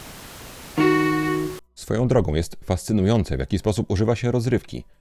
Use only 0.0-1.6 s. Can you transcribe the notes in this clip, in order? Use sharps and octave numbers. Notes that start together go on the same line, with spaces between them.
D#3 F#4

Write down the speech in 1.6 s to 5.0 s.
Swoją drogą jest fascynujące, w jaki sposób używa się rozrywki,